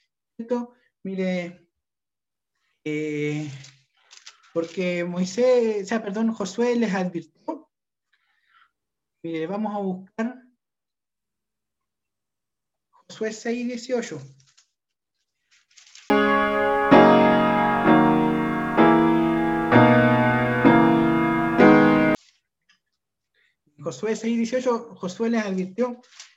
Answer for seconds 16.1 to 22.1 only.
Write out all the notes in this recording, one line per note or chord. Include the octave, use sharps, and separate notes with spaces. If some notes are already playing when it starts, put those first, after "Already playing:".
Already playing: G#3 C#4 G#4 C#5
C#3 F#3 A#3 D#4 G#4
D#3 F#3 A#3
E3 A#3 E4 G#4
B2 A#3 D#4
C#3 E3 A#3
D#3 G#3 B3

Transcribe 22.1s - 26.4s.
Josué 6, 18, Josué les advirtió